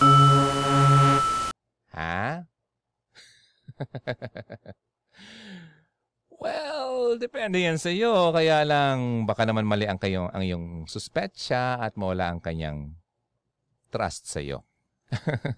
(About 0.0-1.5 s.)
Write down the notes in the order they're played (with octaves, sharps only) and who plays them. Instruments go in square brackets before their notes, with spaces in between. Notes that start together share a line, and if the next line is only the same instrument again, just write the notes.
[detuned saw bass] C#3 [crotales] E6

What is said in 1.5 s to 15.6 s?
ha? Well, depende yan sa iyo. Kaya lang, baka naman mali ang, kayo, ang iyong suspetsya at mawala ang kanyang trust sa iyo.